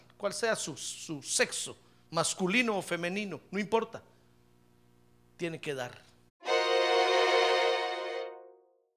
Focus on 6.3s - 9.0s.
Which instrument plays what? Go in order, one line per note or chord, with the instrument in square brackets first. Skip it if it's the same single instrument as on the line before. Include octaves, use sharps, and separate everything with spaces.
[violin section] F4 F#4 A#4 C5 D#5 F#5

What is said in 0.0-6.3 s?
cuál sea su, su sexo, masculino o femenino, no importa, tiene que dar.